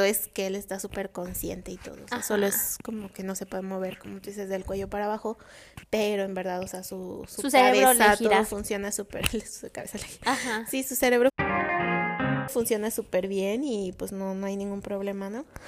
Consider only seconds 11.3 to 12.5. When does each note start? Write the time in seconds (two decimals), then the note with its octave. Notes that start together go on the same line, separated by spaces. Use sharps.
11.39 D#3 G3 C#4 G4
11.49 F4
11.59 D#4
11.69 F4
11.80 F3 A#3 C#4 G#4
12.20 C#3 G#3 C4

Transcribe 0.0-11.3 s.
es que él está súper consciente y todo. O sea, solo es como que no se puede mover, como tú dices, del cuello para abajo, pero en verdad, o sea, su, su, cerebro todo funciona súper, su cabeza Ajá. Sí, su cerebro